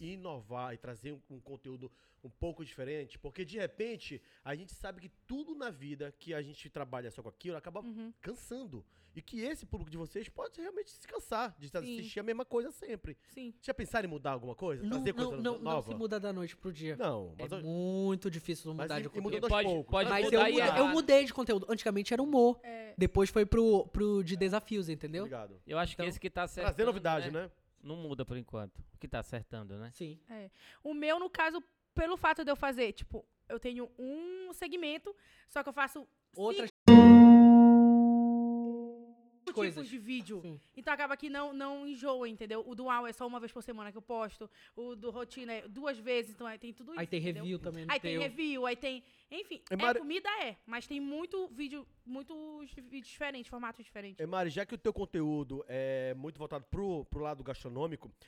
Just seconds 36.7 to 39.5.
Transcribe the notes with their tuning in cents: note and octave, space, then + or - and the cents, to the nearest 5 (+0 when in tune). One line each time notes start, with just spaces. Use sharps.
A#3 +20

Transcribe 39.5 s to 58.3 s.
cinco coisas. tipos de vídeo. Sim. Então acaba que não, não enjoa, entendeu? O dual é só uma vez por semana que eu posto. O do rotina é duas vezes, então aí tem tudo isso. Aí tem entendeu? review também no Aí tem teu. review, aí tem. Enfim, É, Mari- comida é, mas tem muito vídeo, muitos vídeos diferentes, formatos diferentes. É, Mari, já que o teu conteúdo é muito voltado pro, pro lado gastronômico,